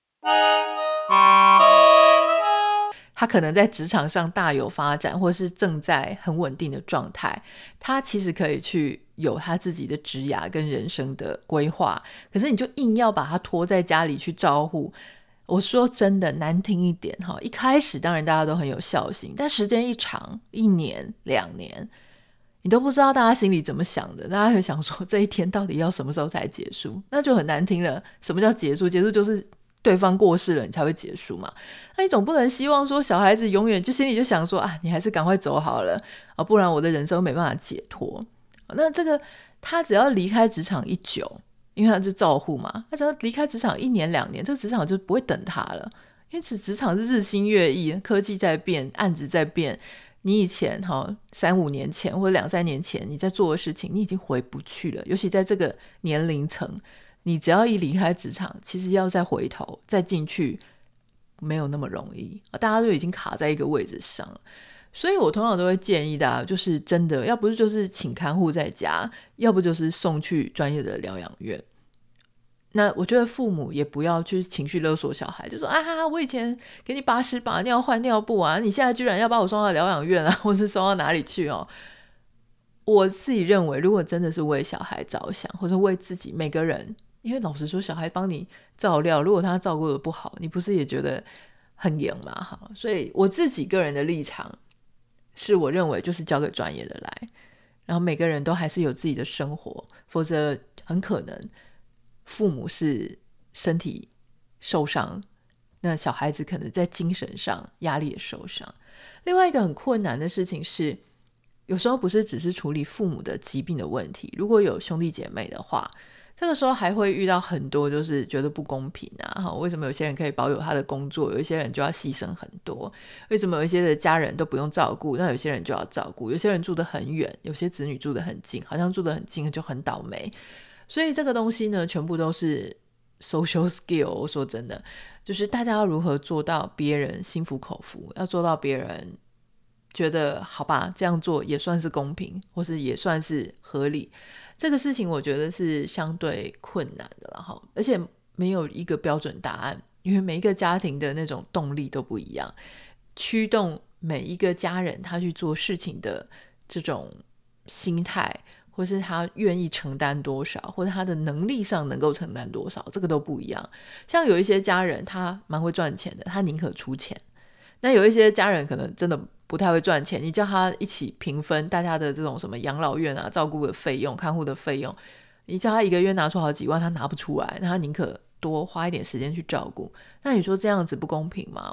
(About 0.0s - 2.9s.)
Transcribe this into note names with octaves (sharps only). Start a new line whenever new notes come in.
D#4 G#4 F#5
D#5
G3 C6 C#6
E4 C#5 D#5
E5
G#4